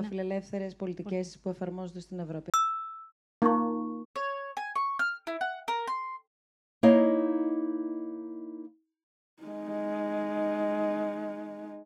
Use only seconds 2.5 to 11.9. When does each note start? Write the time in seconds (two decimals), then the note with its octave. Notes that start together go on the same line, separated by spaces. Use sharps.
2.54 E6
3.42 A#3 D#4 C#6
4.16 C#5
4.57 G#5
4.75 C#6
4.99 F6
5.27 E4
5.41 F#5
5.68 A#4
5.87 C6
6.83 A#3 D#4 E4 C#5 D#5 F5
9.43 G#3 D#4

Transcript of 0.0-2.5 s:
νεοφιλελεύθερες ναι. πολιτικές που εφαρμόζονται στην Ευρώπη.